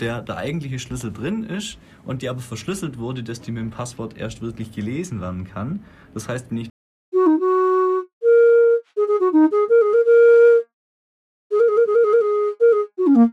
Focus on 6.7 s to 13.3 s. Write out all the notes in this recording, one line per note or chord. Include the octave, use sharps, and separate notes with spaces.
F#4
D#4
F#4
A#4
G#4
G#4
F#4
D#4
G#4
A#4
G#4
A#4
A#4
G#4
A#4
G#4
A#4
G#4
A#4
G#4
A#4
G#4
A#4
G#4
F#4
C#4
A#3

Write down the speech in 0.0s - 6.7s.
der der eigentliche Schlüssel drin ist und die aber verschlüsselt wurde, dass die mit dem Passwort erst wirklich gelesen werden kann. Das heißt, wenn ich